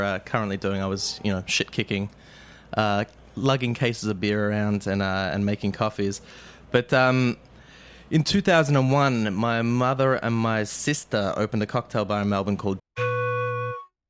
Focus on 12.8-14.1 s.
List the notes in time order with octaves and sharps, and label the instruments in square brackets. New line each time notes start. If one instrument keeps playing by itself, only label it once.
[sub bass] A#2 [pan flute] B4 [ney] C#6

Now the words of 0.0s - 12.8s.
uh, currently doing. I was, you know, shit kicking, uh, lugging cases of beer around and uh, and making coffees. But um, in 2001, my mother and my sister opened a cocktail bar in Melbourne called